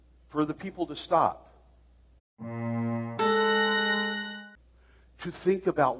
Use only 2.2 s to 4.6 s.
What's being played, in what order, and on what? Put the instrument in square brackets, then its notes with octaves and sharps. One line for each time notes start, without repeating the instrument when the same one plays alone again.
[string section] A#2
[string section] G#3 F#6 A#6 [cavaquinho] A4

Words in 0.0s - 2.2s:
for the people to stop,